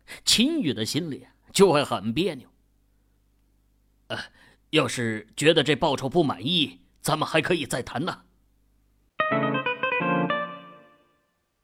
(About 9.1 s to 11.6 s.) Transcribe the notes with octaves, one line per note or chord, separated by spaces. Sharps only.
D#5
C#3 E3 A3 D4 E5
D#5
C5
B4
C5
B4
D3 F3 A#3 C#4 C5
D5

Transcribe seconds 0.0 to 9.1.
秦宇的心里就会很别扭。呃，要是觉得这报酬不满意，咱们还可以再谈呢。